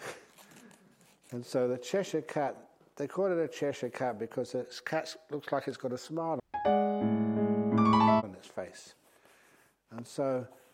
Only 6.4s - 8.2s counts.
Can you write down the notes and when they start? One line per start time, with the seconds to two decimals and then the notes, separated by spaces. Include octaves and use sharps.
6.54 G#5
6.65 G#3 D5 F#5
7.01 A2
7.36 G#3
7.72 A2
7.78 D6
7.85 C#6
7.93 B5
8.00 A5
8.07 E5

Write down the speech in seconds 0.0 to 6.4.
and so the Cheshire cat they call it a Cheshire cat because the cat looks like it's got a smile